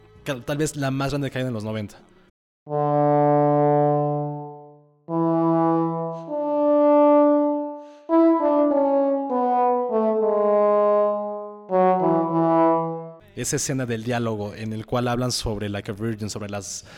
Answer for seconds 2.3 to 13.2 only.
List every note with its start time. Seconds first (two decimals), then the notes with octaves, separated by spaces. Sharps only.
2.69 D3
5.10 E3
6.30 D4
8.10 E4
8.41 D4
8.71 C#4
9.30 B3
9.91 A3
10.21 G#3
11.71 F#3
12.01 E3
12.31 E3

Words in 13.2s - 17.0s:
esa escena del diálogo en el cual hablan sobre Like a Virgin, sobre las...